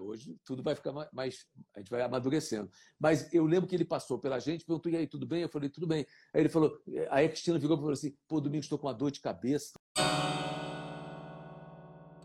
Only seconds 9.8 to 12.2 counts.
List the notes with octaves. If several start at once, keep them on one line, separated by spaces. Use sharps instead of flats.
A1 D2 F#3 D#4 F#5 D6